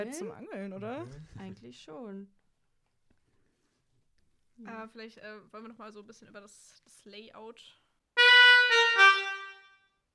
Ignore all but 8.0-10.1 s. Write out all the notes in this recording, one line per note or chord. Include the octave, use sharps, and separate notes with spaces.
B4
A#4
G4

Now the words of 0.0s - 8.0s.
Angeln? zum Angeln, oder? Okay. eigentlich schon. Äh, vielleicht äh, wollen wir noch mal so ein bisschen über das, das Layout